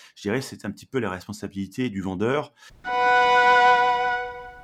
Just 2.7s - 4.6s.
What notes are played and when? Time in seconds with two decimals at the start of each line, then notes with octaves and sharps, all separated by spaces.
2.91 B4 F#5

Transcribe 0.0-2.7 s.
Je dirais, c'est un petit peu la responsabilité du vendeur